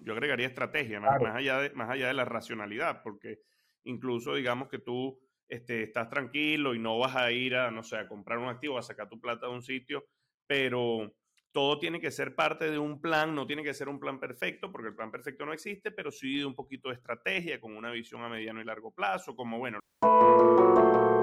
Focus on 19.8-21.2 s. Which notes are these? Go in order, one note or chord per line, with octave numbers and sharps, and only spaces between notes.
A3 B4
A#2
A#2
F#3
A3 C5
A#2